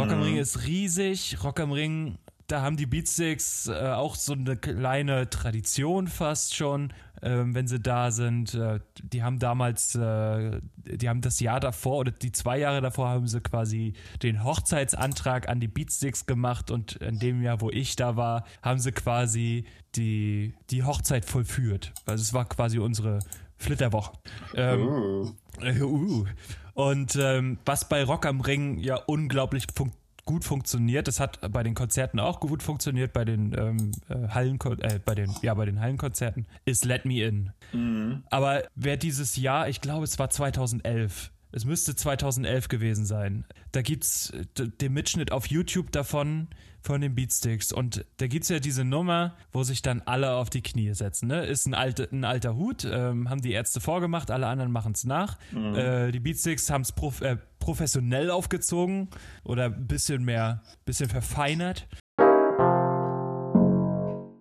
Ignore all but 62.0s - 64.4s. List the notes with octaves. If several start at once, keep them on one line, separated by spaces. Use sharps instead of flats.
C#4 D#4 E4 G4 A#4 F5
C3 F3
F#1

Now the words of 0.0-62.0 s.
Rock am Ring ist riesig, Rock am Ring da haben die Beatsticks äh, auch so eine kleine Tradition fast schon, äh, wenn sie da sind. Äh, die haben damals, äh, die haben das Jahr davor oder die zwei Jahre davor haben sie quasi den Hochzeitsantrag an die Beatsticks gemacht und in dem Jahr, wo ich da war, haben sie quasi die, die Hochzeit vollführt. Also es war quasi unsere Flitterwoch. Ähm, Uh. äh, uh. Und ähm, was bei Rock am Ring ja unglaublich fun gut funktioniert, das hat bei den Konzerten auch gut funktioniert, bei den ähm, äh, Hallen, äh, bei den, ja, bei den Hallenkonzerten, ist Let Me In. Aber wer dieses Jahr, ich glaube, es war 2011, es müsste 2011 gewesen sein. Da gibt's äh, d- den Mitschnitt auf YouTube davon, von den Beatsticks. Und da gibt's ja diese Nummer, wo sich dann alle auf die Knie setzen. Ne? Ist ein, alte, ein alter Hut, ähm, haben die Ärzte vorgemacht, alle anderen machen's nach. Äh, die Beatsticks haben's prof äh, professionell aufgezogen oder ein bisschen mehr, bisschen verfeinert.